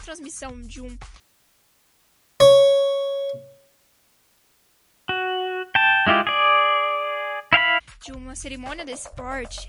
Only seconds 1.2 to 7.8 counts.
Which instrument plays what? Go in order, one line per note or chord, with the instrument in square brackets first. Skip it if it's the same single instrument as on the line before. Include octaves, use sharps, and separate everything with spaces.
[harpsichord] C#5
[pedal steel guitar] F#4
G5 A5
G#3 E4 F4 G4
G#4 D5
E4 F5 G5 B5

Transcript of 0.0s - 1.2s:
transmissão de um.